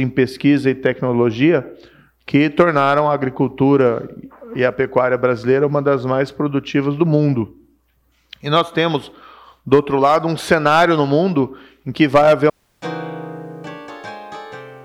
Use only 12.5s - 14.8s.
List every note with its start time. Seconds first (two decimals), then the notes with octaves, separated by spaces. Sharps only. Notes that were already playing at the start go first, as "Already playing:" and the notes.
12.82 C#3 E3 A#3 D#4 F#4 C5
13.64 D4 G4 C#5
13.88 F4 G#4 A4 C#5
14.04 G#3 C5 C#5 G5 G#5
14.32 G#4 A4 D5
14.52 C3 C5 G5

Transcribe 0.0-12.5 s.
em pesquisa e tecnologia que tornaram a agricultura e a pecuária brasileira uma das mais produtivas do mundo. E nós temos, do outro lado, um cenário no mundo em que vai haver